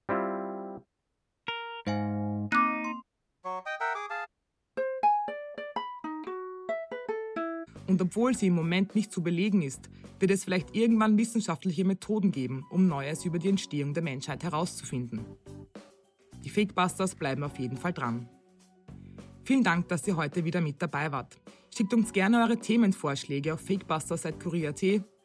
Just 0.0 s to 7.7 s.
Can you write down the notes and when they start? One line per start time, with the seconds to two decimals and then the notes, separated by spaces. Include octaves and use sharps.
0.09 G3 C4 E4 F4
1.48 A#4
1.87 G#2 C5 F5 G#5
2.52 A#3 C4 D#4 D6 F#6
2.84 C6
3.45 F#3 C#5
3.66 D#5 G5
3.80 A#4 E5 F#5 G5
3.95 G#4 D6
4.10 G#4 F5 A5
4.77 C5
5.03 G#5
5.28 D5
5.58 D5
5.76 B5
6.04 D#4
6.27 F#4
6.69 E5
6.91 B4
7.08 A4
7.36 E4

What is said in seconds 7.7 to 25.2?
Und obwohl sie im Moment nicht zu belegen ist, wird es vielleicht irgendwann wissenschaftliche Methoden geben, um Neues über die Entstehung der Menschheit herauszufinden. Die Fakebusters bleiben auf jeden Fall dran. Vielen Dank, dass ihr heute wieder mit dabei wart. Schickt uns gerne eure Themenvorschläge auf fakebusters.kurier.at